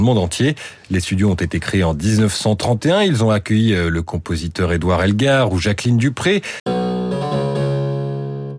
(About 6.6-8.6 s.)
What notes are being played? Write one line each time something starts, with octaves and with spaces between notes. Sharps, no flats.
B1 B2
C#3
D3
C#2 C#3
C#2 C#3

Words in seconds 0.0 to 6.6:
monde entier. Les studios ont été créés en 1931. Ils ont accueilli euh, le compositeur Édouard Elgar ou Jacqueline Dupré,